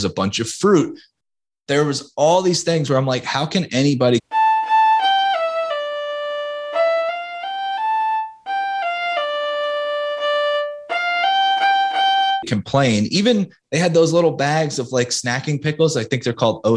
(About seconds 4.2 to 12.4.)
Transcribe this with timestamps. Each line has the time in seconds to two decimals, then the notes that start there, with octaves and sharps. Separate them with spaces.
4.32 A5
4.66 A5
5.01 G5
5.35 E5
5.70 D5
6.73 E5
7.09 F5
7.43 G5
7.77 A5
8.47 G5
8.82 F5
9.16 D5
10.20 D5
10.89 F5
11.23 G5
11.59 G5
11.93 G5